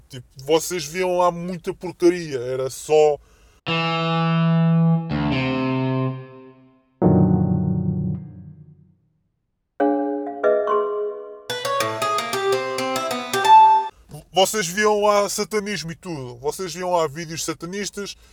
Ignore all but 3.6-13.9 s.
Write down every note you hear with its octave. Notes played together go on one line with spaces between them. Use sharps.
E3
D2
C3
F#2 A#2 D3 D#3 F3 F#3
D4 G#4 C#5 F5
F5
G#4 B4 D#5 E5
G#4 C6 C#6
B4
C#5
A2
G#4
A#3
G4
C4
C4
E4
B3
G4
A5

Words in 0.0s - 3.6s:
Tipo, vocês viam lá muita porcaria, era só.